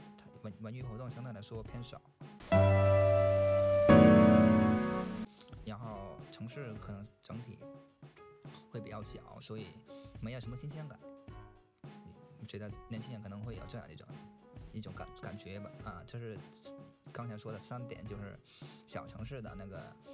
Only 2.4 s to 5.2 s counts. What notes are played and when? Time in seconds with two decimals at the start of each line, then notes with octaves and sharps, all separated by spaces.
2.52 G2 G3 D5 E5
3.89 F#2 A2 D#3 F#3 A3 B3 C#5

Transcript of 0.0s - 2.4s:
文文娱活动相对来说偏少，